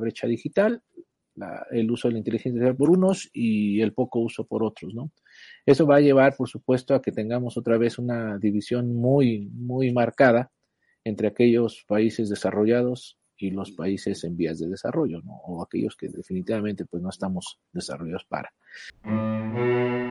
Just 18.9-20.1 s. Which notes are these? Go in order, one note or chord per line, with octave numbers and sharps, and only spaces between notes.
A2
B2